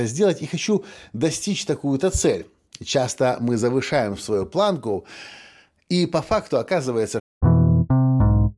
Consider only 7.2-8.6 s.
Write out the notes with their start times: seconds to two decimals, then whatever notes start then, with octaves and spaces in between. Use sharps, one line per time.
7.42 F2 B2 E3
7.90 C3
8.20 B1 G#2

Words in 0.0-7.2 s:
сделать и хочу достичь такую-то цель. часто мы завышаем свою планку, и по факту оказывается,